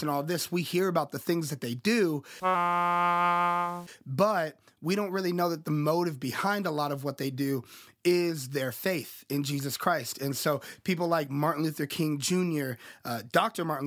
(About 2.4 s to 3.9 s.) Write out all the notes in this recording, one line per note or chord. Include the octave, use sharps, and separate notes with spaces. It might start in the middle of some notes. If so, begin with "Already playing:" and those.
F#3
F3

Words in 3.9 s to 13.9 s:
but we don't really know that the motive behind a lot of what they do is their faith in Jesus Christ. And so people like Martin Luther King Jr., uh, Dr. Martin